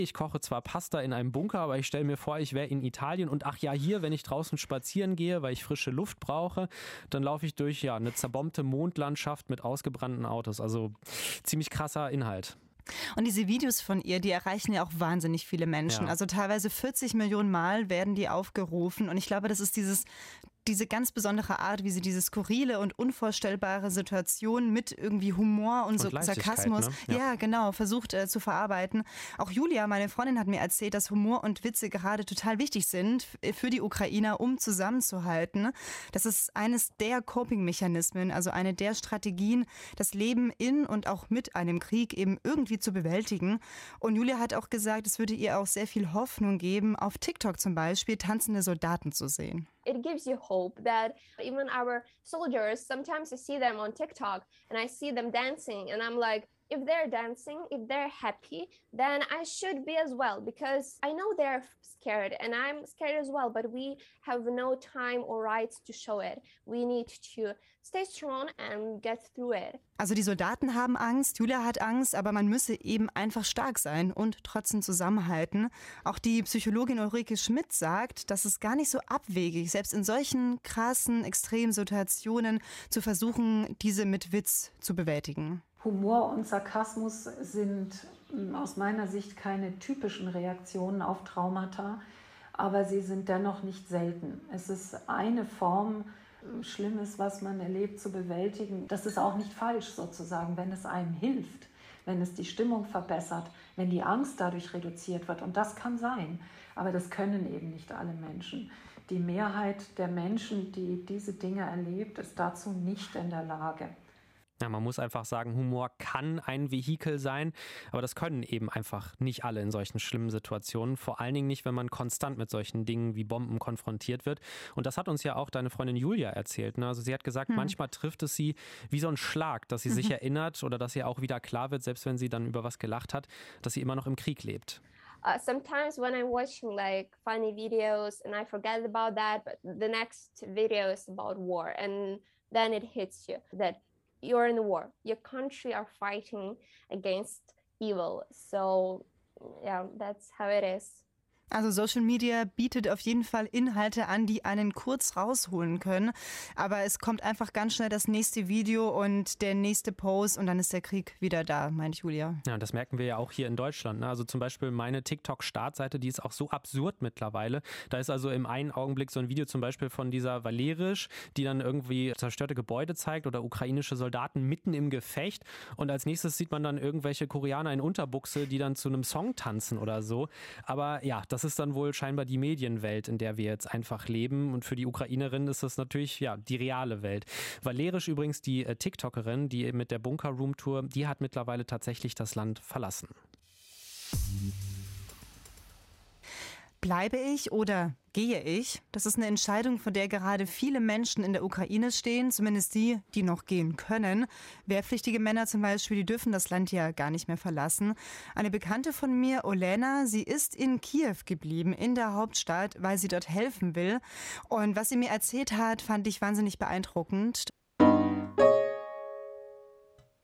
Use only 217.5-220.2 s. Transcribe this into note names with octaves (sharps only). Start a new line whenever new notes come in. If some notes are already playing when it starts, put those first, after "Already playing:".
G2 B3 D#4
G#4 C#5 D#5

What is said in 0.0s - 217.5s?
Ich koche zwar Pasta in einem Bunker, aber ich stelle mir vor, ich wäre in Italien und ach ja, hier, wenn ich draußen spazieren gehe, weil ich frische Luft brauche, dann laufe ich durch ja eine zerbombte Mondlandschaft mit ausgebrannten Autos. Also ziemlich krasser Inhalt. Und diese Videos von ihr, die erreichen ja auch wahnsinnig viele Menschen. Ja. Also teilweise 40 Millionen Mal werden die aufgerufen. Und ich glaube, das ist dieses diese ganz besondere Art, wie sie diese skurrile und unvorstellbare Situation mit irgendwie Humor und, und so Sarkasmus, ne? ja. ja. genau, versucht äh, zu verarbeiten. Auch Julia, meine Freundin, hat mir erzählt, dass Humor und Witze gerade total wichtig sind für die Ukrainer, um zusammenzuhalten. Das ist eines der Coping-Mechanismen, also eine der Strategien, das Leben in und auch mit einem Krieg eben irgendwie zu bewältigen. Und Julia hat auch gesagt, es würde ihr auch sehr viel Hoffnung geben, auf TikTok zum Beispiel tanzende Soldaten zu sehen. It gives you hope that even our soldiers sometimes i see them on tiktok and i see them dancing and i'm like if they're dancing, if they're happy, then I should be as well because I know they're scared and I'm scared as well, but we have no time or rights to show it. We need to stay strong and get through it. Also die Soldaten haben Angst, Julia hat Angst, aber man müsse eben einfach stark sein und trotzdem zusammenhalten. Auch die Psychologin Ulrike Schmidt sagt, dass es gar nicht so abwegig, selbst in solchen krassen, extremen Situationen zu versuchen, diese mit Witz zu bewältigen. Humor und Sarkasmus sind hm, aus meiner Sicht keine typischen Reaktionen auf Traumata, aber sie sind dennoch nicht selten. Es ist eine Form, hm, Schlimmes, was man erlebt, zu bewältigen. Das ist auch nicht falsch sozusagen, wenn es einem hilft, wenn es die Stimmung verbessert, wenn die Angst dadurch reduziert wird. Und das kann sein, aber das können eben nicht alle Menschen. Die Mehrheit der Menschen, die diese Dinge erlebt, ist dazu nicht in der Lage. Ja, man muss einfach sagen, Humor kann ein Vehikel sein, aber das können eben einfach nicht alle in solchen schlimmen Situationen. Vor allen Dingen nicht, wenn man konstant mit solchen Dingen wie Bomben konfrontiert wird. Und das hat uns ja auch deine Freundin Julia erzählt. Ne? Also sie hat gesagt, hm. manchmal trifft es sie wie so ein Schlag, dass sie sich erinnert oder dass ihr auch wieder klar wird, selbst wenn sie dann über was gelacht hat, dass sie immer noch im Krieg lebt. Uh, sometimes when I'm watching like funny videos and I forget about that, but the next video is about war and then it hits you that you're in war. Your country are fighting against evil. So yeah, that's how it is. Also Social Media bietet auf jeden Fall Inhalte an, die einen kurz rausholen können. Aber es kommt einfach ganz schnell das nächste Video und der nächste Post und dann ist der Krieg wieder da, meint Julia. Ja, das merken wir ja auch hier in Deutschland. Ne? Also zum Beispiel meine TikTok-Startseite, die ist auch so absurd mittlerweile. Da ist also im einen Augenblick so ein Video zum Beispiel von dieser Valerisch, die dann irgendwie zerstörte Gebäude zeigt oder ukrainische Soldaten mitten im Gefecht. Und als nächstes sieht man dann irgendwelche Koreaner in Unterbuchse, die dann zu einem Song tanzen oder so. Aber ja, das ist dann wohl scheinbar die Medienwelt, in der wir jetzt einfach leben. Und für die Ukrainerin ist das natürlich ja die reale Welt. Valerisch übrigens, die äh, TikTokerin, die mit der Bunker Room Tour, die hat mittlerweile tatsächlich das Land verlassen. Bleibe ich oder gehe ich? Das ist eine Entscheidung, vor der gerade viele Menschen in der Ukraine stehen, zumindest die, die noch gehen können. Wehrpflichtige Männer zum Beispiel, die dürfen das Land ja gar nicht mehr verlassen. Eine Bekannte von mir, Olena, sie ist in Kiew geblieben, in der Hauptstadt, weil sie dort helfen will. Und was sie mir erzählt hat, fand ich wahnsinnig beeindruckend.